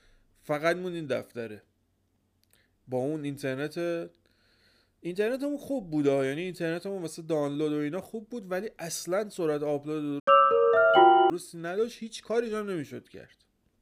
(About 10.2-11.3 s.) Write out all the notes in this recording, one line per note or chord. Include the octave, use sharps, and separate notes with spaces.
C#5 D6 E6 F7
A#4
E5 F6
F4 F#4 G5 F#7